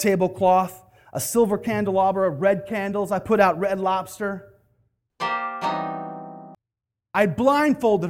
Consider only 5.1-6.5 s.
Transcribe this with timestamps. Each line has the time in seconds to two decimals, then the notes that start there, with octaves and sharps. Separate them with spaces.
5.20 A#3 G4 C5 D5
5.61 E3 F#3 G3 B3 C4 D#4